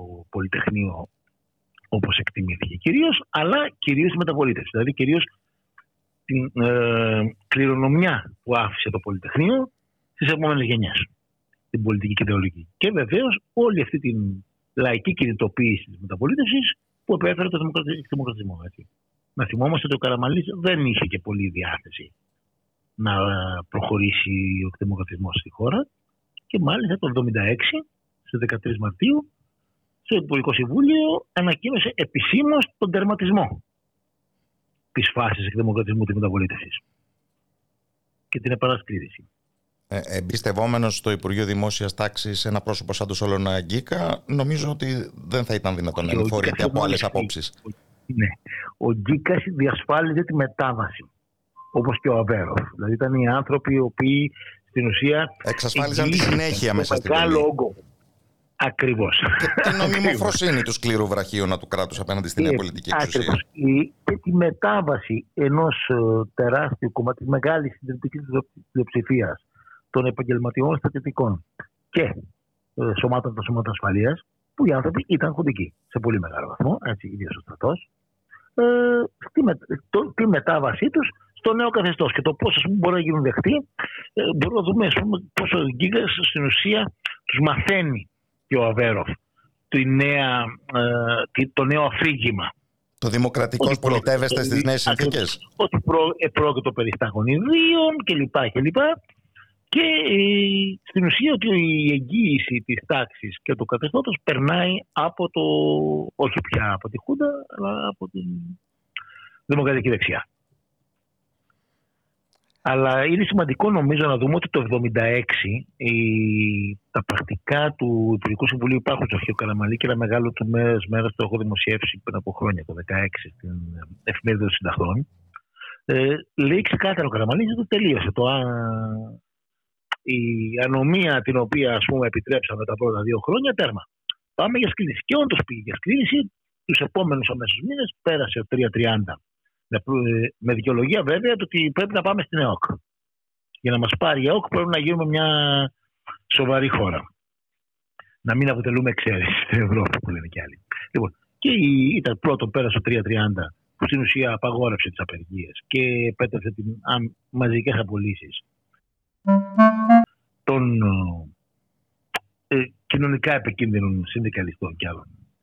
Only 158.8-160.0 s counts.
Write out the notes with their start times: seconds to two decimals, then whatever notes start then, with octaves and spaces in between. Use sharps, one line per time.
159.27 G3
159.58 A3
159.89 A#3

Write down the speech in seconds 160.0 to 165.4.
των ε, κοινωνικά επικίνδυνων συνδικαλιστών και άλλων